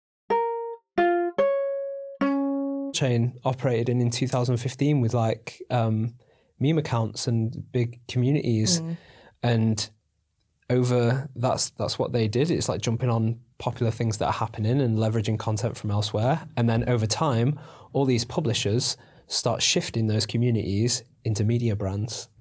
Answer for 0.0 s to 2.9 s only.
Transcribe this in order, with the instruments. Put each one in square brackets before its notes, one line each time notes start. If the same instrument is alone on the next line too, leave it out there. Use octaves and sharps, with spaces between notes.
[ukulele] A#4
F4
C#5
C#4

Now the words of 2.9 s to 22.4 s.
Chain operated in in 2015 with like um, meme accounts and big communities, Mm. and over that's that's what they did. It's like jumping on popular things that are happening and leveraging content from elsewhere, and then over time, all these publishers start shifting those communities into media brands.